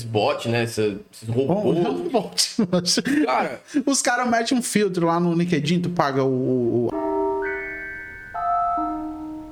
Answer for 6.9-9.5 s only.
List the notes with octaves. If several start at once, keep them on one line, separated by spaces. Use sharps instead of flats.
D#4 G4 E5 A#5
F#6 G6 A6 B6 C#7
F5 F#5 A5 D#6 E6
D#4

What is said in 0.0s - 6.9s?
bots, né? essa- esses robôs. Cara, Os caras metem um filtro lá no LinkedIn, tu paga o,